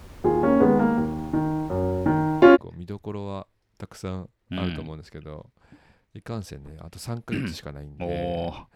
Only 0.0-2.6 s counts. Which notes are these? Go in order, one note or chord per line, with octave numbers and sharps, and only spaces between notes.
D#2 F4 G#4
A#3 C#4
D#3 G#3 B3
A#3
D#2
D#3
F#2
D#3
C#4 F4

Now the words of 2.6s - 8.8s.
構見どころはたくさんあると思うんですけど、いかんせんねあと3ヶ月しかないんで、